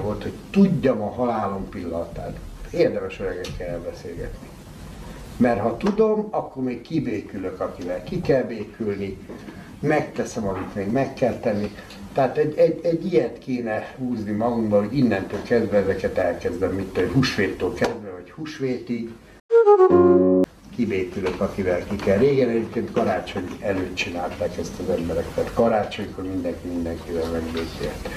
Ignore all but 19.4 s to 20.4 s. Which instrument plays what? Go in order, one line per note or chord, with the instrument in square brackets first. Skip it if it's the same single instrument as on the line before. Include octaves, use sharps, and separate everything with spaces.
[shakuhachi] A#4
G#4
F#4
[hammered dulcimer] F#2 [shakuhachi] F4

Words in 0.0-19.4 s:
volt, hogy tudjam a halálom pillanatát. Érdemes öregekkel elbeszélgetni. Mert ha tudom, akkor még kibékülök, akivel ki kell békülni, megteszem, amit még meg kell tenni. Tehát egy, egy, egy ilyet kéne húzni magunkba, hogy innentől kezdve ezeket elkezdem, mint egy húsvéttól kezdve, vagy húsvétig,